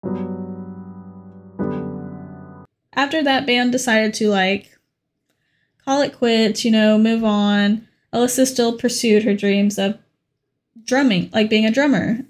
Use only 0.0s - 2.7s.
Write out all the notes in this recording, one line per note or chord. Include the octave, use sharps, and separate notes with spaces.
G2 F#3 B3
F#2 D3 G3 B3 D4